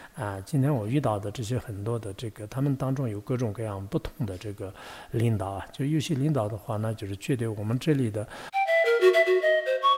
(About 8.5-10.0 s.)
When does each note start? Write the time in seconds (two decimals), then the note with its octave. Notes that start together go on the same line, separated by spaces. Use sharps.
8.54 G5
8.67 E5
8.85 A#4
9.01 F#4
9.14 E5
9.27 F#4
9.42 D#5
9.66 C5
9.82 C#6